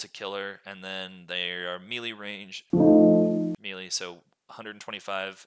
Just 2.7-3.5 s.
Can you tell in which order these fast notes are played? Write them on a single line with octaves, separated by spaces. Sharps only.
F3 A3 D#4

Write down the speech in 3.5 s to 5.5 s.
melee, so 125